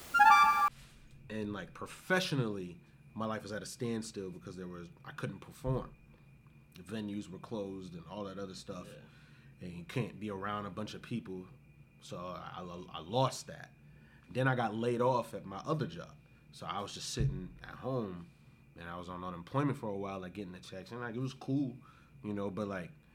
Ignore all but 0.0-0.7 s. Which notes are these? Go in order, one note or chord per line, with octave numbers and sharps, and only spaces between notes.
F6
G#5
A5
D6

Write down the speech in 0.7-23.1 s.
and like professionally my life was at a standstill because there was I couldn't perform. The venues were closed and all that other stuff. And you can't be around a bunch of people. So I, I, I lost that. Then I got laid off at my other job so I was just sitting at home and I was on unemployment for a while like getting the checks and like it was cool you know but like